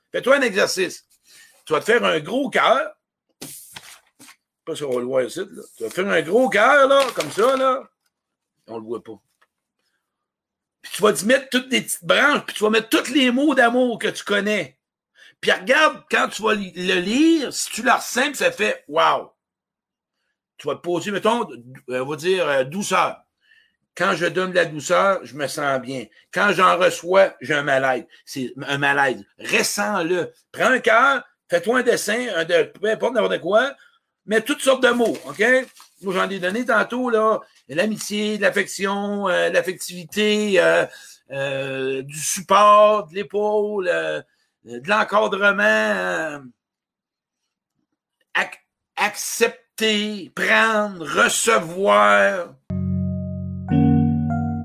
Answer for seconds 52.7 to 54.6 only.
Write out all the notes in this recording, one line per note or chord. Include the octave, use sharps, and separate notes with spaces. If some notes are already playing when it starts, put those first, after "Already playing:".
Already playing: F#2 C#3 F#3 D#5
F#2 D#3 A#3 C#4 F#5
F5